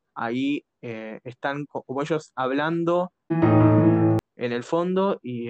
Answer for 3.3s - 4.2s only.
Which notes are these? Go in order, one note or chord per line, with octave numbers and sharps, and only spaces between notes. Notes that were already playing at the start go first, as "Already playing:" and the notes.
Already playing: E3
A2 D#4
A2
E3
A2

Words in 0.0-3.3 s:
ahí eh, están co- como ellos hablando